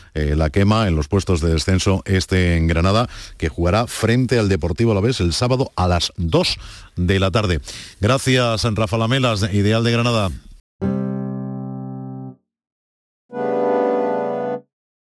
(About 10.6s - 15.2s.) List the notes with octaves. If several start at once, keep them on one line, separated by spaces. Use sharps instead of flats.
C3 G3
C#3 G3 A3 B3 D4 B4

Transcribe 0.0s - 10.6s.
eh, la quema en los puestos de descenso este en Granada, que jugará frente al Deportivo Alavés el sábado a las 2 de la tarde. Gracias, Rafa Lamelas, Ideal de Granada.